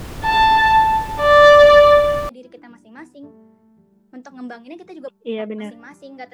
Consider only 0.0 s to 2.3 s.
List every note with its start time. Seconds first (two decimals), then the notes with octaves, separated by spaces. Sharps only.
0.24 A5
1.20 D5